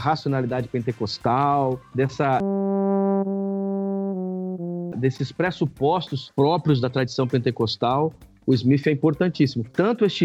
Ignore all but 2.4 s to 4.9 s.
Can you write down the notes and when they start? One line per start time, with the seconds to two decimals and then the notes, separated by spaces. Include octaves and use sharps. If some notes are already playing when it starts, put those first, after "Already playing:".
Already playing: G3
3.25 G3
4.13 F#3
4.58 F3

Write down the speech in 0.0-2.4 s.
racionalidade pentecostal, dessa,